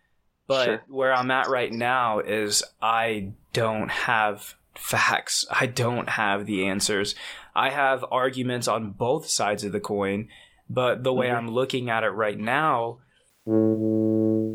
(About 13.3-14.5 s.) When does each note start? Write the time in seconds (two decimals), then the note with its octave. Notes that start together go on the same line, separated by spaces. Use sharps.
13.47 A2
13.76 A2